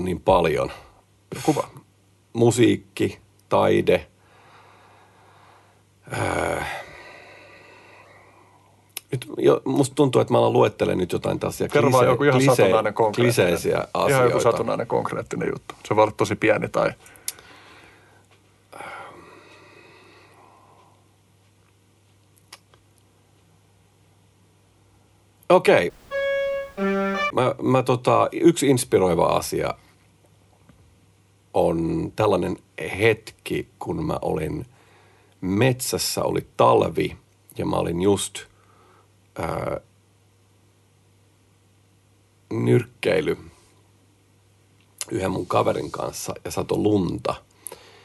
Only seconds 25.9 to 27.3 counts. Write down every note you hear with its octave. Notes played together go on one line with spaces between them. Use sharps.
C#5
G3
D5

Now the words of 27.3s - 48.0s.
mä, mä tota, yksi inspiroiva asia on tällainen hetki, kun mä olin metsässä, oli talvi ja mä olin just nyrkkeily yhden mun kaverin kanssa ja sato lunta.